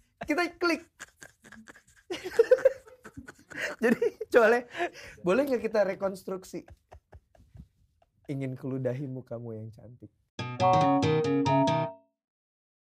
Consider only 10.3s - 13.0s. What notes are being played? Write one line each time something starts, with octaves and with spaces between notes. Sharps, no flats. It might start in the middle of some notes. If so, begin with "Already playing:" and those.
B2
B2 C#5 F#5 A#5 C#6
D#3
C#3
B2 D#3 A#4
C#3
C#3 E5 A#5
B2 D#3